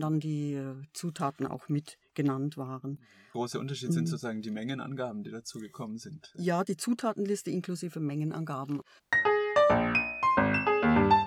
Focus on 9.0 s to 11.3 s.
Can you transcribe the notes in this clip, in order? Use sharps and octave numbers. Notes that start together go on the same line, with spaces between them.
A#6
G#4
D5
A#1
D#7
C6
G#1
E7
G#4
D#2
G2
A5